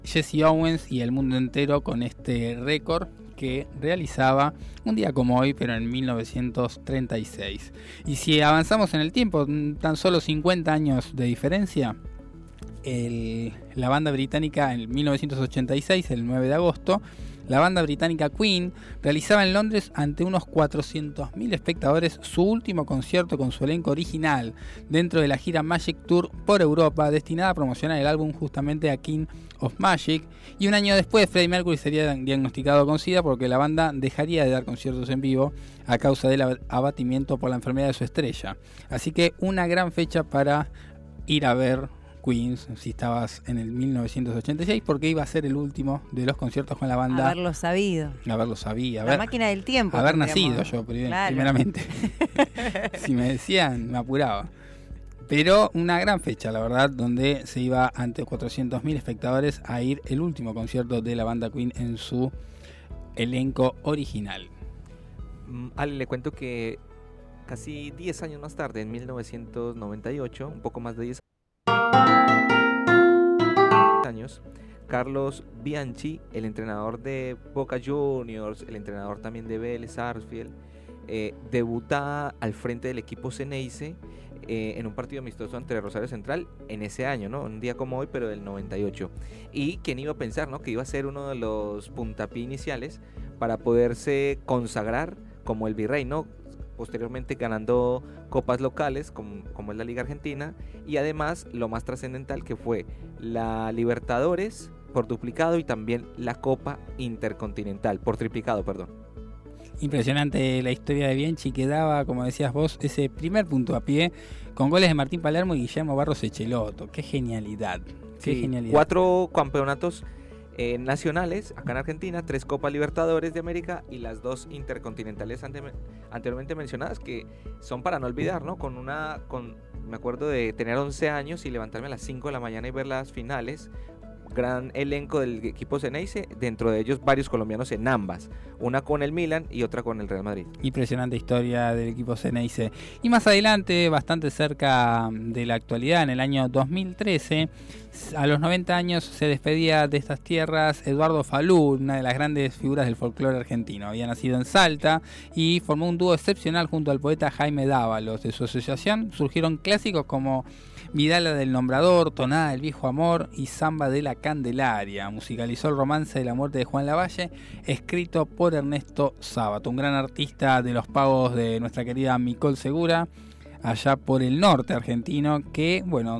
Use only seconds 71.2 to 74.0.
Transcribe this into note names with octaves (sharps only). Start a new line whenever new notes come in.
A#3
C4
E4
E5
A#4
F4
E4
G4
A3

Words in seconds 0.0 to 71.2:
Jesse Owens y el mundo entero con este récord que realizaba un día como hoy, pero en 1936. Y si avanzamos en el tiempo, tan solo 50 años de diferencia, la banda británica en 1986, el 9 de agosto, la banda británica Queen realizaba en Londres ante unos 400.000 espectadores su último concierto con su elenco original dentro de la gira Magic Tour por Europa destinada a promocionar el álbum justamente a King of Magic y un año después Freddie Mercury sería diagnosticado con SIDA porque la banda dejaría de dar conciertos en vivo a causa del ab- abatimiento por la enfermedad de su estrella. Así que una gran fecha para ir a ver Queens si estabas en el 1986 porque iba a ser el último de los conciertos con la banda. Haberlo sabido. Haberlo sabía, La haber, máquina del tiempo. haber nacido yo Claro. primeramente. si me decían, me apuraba. Pero una gran fecha, la verdad, donde se iba ante 400.000 espectadores a ir el último concierto de la banda Queen en su elenco original. Mm, Ale, le cuento que casi 10 años más tarde, en 1998, un poco más de 10